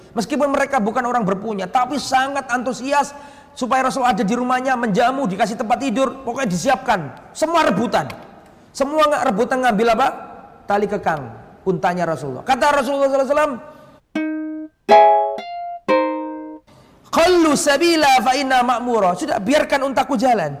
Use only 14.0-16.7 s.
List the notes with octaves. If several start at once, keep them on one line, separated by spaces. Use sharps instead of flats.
D#4
G#4 C#5 E5 G#5
F5
D#4 A#4 C5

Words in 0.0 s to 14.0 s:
Meskipun mereka bukan orang berpunya, tapi sangat antusias supaya Rasul ada di rumahnya, menjamu, dikasih tempat tidur, pokoknya disiapkan. Semua rebutan. Semua nggak rebutan ngambil apa? Tali kekang untanya Rasulullah. Kata Rasulullah SAW,